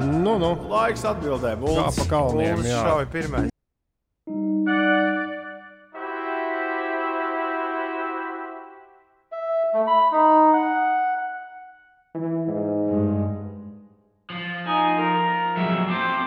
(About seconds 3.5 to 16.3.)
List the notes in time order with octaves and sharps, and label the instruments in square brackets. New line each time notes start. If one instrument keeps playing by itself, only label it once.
[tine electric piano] G3 D#4
[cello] D5 [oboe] F#5
[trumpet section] E4 F#4 G4 C5 E5
[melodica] E5
A3
B5
D#4
F#5
[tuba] E3
G#2
[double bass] G2 G#3
[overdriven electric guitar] F3
[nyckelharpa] D#4 G#5
A#4
[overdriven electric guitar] F#3 G#3 [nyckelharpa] E5
[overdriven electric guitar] C4 A5 [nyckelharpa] C5 D6